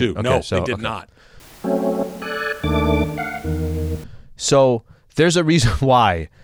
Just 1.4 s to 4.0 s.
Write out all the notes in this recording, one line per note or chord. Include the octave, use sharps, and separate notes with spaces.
F#3 A3 C4 C#4
A4 D5 G#5 F#6
D#2 D#3 A3 D4 D6
F5 F#5
E2 D#3